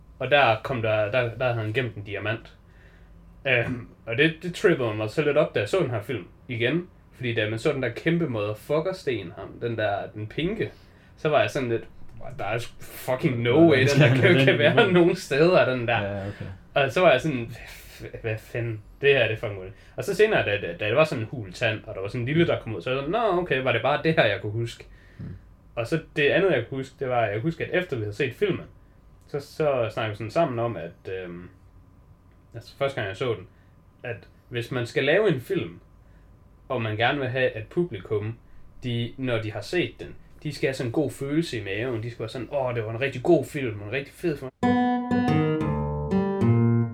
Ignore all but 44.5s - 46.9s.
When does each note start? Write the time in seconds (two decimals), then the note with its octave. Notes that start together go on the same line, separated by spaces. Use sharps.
44.63 B3
45.11 B3
45.28 D#3
45.61 D2
46.11 G3
46.41 A#2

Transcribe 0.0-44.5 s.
Og der kom der, der, der havde han gemt en diamant. Um, og det, det trippede mig så lidt op, da jeg så den her film igen. Fordi da man så den der kæmpe motherfucker-sten, ham, den der, den pinke, så var jeg sådan lidt, "What, der er fucking no way, den der kan ikke være nogen steder, den der. Ja, okay. Og så var jeg sådan, "Hvad- fanden, det her det er fucking muligt. Og så senere, da, da, da det var sådan en hul tand, og der var sådan en lille, der kom ud, så var jeg sådan, nå okay, var det bare det her, jeg kunne huske. Mm. Og så det andet, jeg kunne huske, det var, jeg kunne huske, at efter vi havde set filmen, så, så snakkede vi sådan sammen om, at, øhm, altså første gang jeg så den, at hvis man skal lave en film, og man gerne vil have, at publikum, de, når de har set den, de skal have sådan en god følelse i maven. De skal være sådan, åh, det var en rigtig god film, en rigtig fed film,